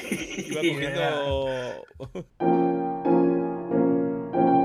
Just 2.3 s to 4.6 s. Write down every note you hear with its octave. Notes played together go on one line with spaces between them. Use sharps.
F3 A#3 C#4 G5
F3 A#3 C#4 G#5
F3 A#3 C#4
F3 A#3 C#4 G5
G5